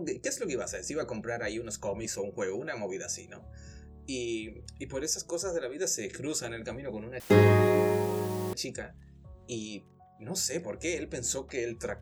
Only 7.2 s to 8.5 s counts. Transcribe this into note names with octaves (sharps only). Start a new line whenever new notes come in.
G#2 F#3 D#4 G#4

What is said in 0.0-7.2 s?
¿Qué es lo que iba a hacer? Se iba a comprar ahí unos cómics o un juego, una movida así, ¿no? Y, y por esas cosas de la vida se cruza en el camino con una